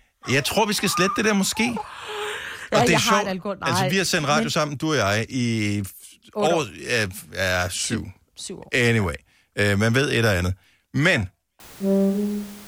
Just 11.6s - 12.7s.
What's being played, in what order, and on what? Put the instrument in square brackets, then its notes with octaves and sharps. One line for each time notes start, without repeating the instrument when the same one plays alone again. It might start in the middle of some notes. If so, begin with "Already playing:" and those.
[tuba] G3
G#3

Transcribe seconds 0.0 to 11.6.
Jeg tror, vi skal slette det der måske. Og Ja, det er jeg har sjovt. et alkohol- nej, Altså, vi har sendt radio men- sammen, du og jeg, i år, år. ja, ja, syv. Syv år. Anyway, uh, man ved et og andet. Men